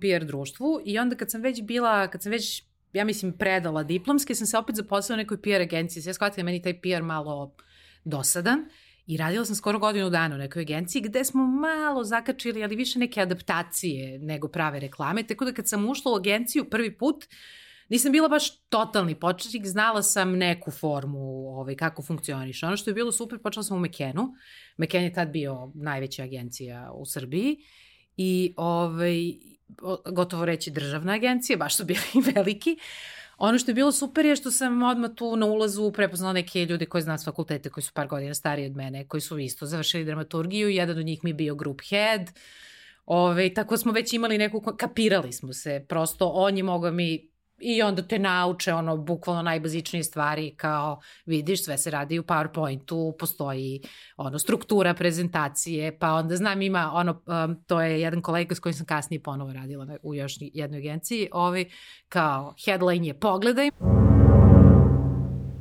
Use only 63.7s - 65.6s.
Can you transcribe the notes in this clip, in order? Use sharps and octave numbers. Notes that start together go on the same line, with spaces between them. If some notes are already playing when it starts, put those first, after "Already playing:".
C#2 F#2 A2 C3